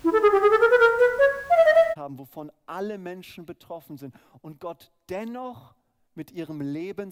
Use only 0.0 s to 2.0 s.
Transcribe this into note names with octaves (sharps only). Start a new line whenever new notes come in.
E4
A4
G#4
G4
G#4
A4
A#4
B4
A#4
B4
C#5
F5
E5
D#5
E5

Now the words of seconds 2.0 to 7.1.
haben, wovon alle Menschen betroffen sind, und Gott dennoch mit ihrem Leben